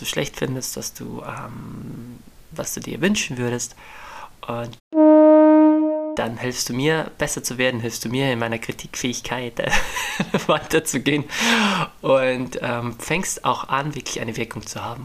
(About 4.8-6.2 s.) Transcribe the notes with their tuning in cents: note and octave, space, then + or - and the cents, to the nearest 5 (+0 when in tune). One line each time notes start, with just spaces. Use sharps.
D#4 -15